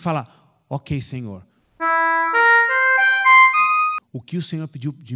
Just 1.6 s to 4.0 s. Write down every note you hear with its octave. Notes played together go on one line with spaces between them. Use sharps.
E4
A#4
C5
G5
C6
D#6